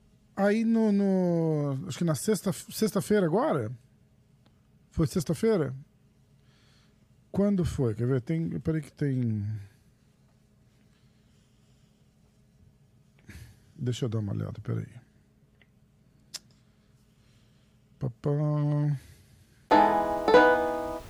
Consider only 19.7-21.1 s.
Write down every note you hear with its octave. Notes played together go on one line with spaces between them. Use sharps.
E3 G#3 B3 D#4 A4
A4
E3 B3 D#4 B4